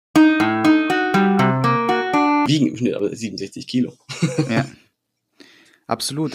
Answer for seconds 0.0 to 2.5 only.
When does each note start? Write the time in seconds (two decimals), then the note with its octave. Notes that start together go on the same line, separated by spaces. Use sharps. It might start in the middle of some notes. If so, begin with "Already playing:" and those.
0.16 D#4
0.40 A2
0.64 D#4
0.90 F#4
1.14 G3
1.39 C3
1.64 A#3
1.89 F#4
2.13 D4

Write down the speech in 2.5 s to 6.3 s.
Wiegen im Schnitt aber 67 Kilo. Ja. Absolut.